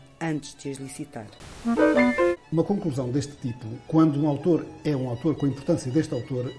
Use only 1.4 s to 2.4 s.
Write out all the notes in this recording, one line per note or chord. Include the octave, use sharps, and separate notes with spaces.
A#3
D#4 A4 B4 D5
B3 D5 A6 C7
F4 C5